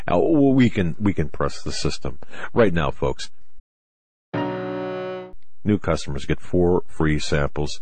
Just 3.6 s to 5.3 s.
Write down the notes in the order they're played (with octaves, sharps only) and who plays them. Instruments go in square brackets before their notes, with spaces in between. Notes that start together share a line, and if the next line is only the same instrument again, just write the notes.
[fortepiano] B1 A#5 [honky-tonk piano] D3 D4 D#4 [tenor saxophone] F#3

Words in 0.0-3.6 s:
we can we can press the system right now, folks.